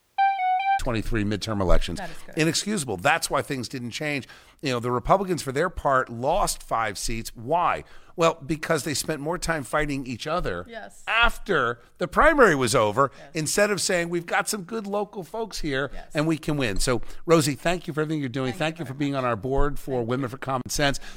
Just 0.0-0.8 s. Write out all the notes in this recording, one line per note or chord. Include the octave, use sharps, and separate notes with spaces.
G5
F#5
G5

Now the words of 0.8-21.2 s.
2023 midterm elections. That is correct. Inexcusable. That's why things didn't change. You know, the Republicans, for their part, lost five seats. Why? Well, because they spent more time fighting each other Yes. after the primary was over instead of saying, we've got some good local folks here Yes. and we can win. So, Rosie, thank you for everything you're doing. Thank, you for being on our board for Women for Common Sense.